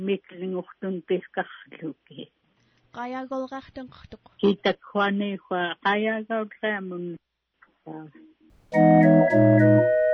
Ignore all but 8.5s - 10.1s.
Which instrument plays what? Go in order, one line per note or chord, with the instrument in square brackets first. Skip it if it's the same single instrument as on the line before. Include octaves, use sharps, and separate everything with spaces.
[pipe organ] E3 G#3 B3 D#4 D#5 F#5
C#5 E5
A#2 G#3 D#4 C#5 E5
B4 D#5